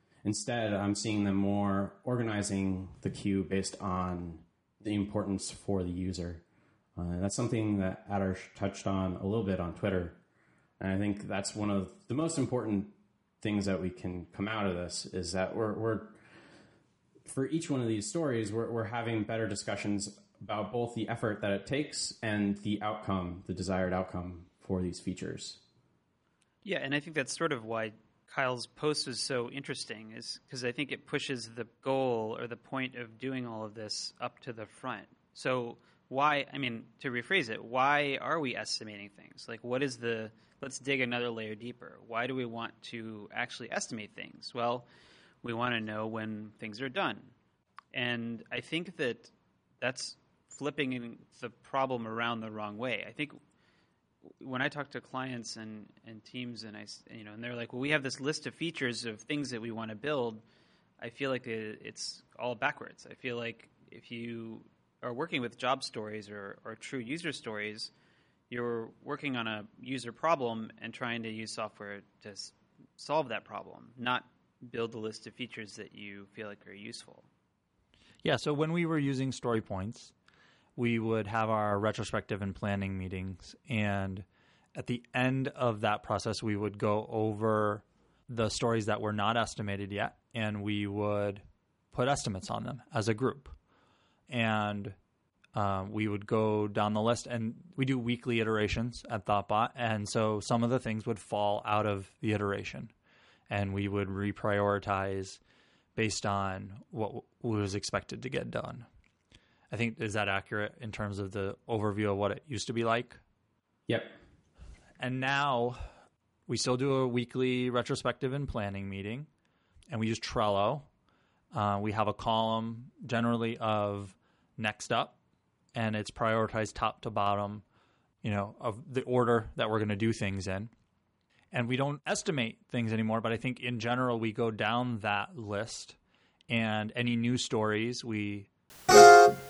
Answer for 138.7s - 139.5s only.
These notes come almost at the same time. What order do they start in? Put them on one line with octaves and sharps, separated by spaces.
F#4 G#4 C5 F4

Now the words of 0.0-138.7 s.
Instead, I'm seeing them more organizing the queue based on the importance for the user. Uh, that's something that Adarsh touched on a little bit on Twitter. And I think that's one of the most important things that we can come out of this is that we're, we're for each one of these stories, we're, we're having better discussions about both the effort that it takes and the outcome, the desired outcome for these features. Yeah, and I think that's sort of why Kyle's post is so interesting, is because I think it pushes the goal or the point of doing all of this up to the front. So why? I mean, to rephrase it, why are we estimating things? Like, what is the? Let's dig another layer deeper. Why do we want to actually estimate things? Well we want to know when things are done. And I think that that's flipping the problem around the wrong way. I think when I talk to clients and, and teams and I you know and they're like, well, we have this list of features of things that we want to build. I feel like it's all backwards. I feel like if you are working with job stories or, or true user stories, you're working on a user problem and trying to use software to solve that problem, not build a list of features that you feel like are useful. Yeah, so when we were using story points, we would have our retrospective and planning meetings. And at the end of that process, we would go over the stories that were not estimated yet, and we would put estimates on them as a group. And um, we would go down the list, and we do weekly iterations at Thoughtbot. And so some of the things would fall out of the iteration and we would reprioritize based on what was expected to get done. I think is that accurate in terms of the overview of what it used to be like? Yep. And now we still do a weekly retrospective and planning meeting, and we use Trello. Uh, we have a column generally of next up, and it's prioritized top to bottom, you know, of the order that we're going to do things in and we don't estimate things anymore. But I think in general, we go down that list, and any news stories we